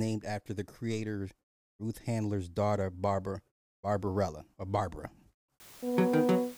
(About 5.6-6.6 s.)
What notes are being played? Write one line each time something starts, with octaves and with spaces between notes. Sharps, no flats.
B3
F#3
D#3
F#3